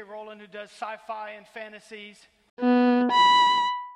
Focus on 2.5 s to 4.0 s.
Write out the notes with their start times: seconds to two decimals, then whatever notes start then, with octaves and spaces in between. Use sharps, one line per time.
2.61 B3
3.12 B5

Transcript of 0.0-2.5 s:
Rowling who does sci fi and fantasies.